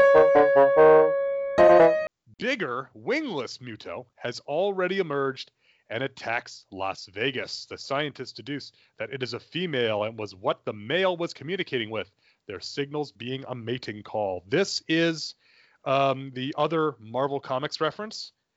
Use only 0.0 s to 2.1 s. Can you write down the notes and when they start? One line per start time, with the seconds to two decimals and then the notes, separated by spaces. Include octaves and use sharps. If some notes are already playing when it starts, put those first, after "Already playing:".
Already playing: C#5
0.14 D#3
0.35 D3
0.56 C#3
0.77 D#3
1.58 F3 D#5
1.69 F3
1.79 E3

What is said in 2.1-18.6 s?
bigger, wingless Muto has already emerged and attacks Las Vegas. The scientists deduce that it is a female and was what the male was communicating with, their signals being a mating call. This is um, the other Marvel Comics reference.